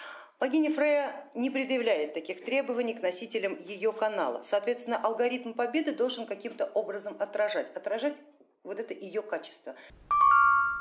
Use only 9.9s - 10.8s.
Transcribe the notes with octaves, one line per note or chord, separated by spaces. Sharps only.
D6
C#6
F6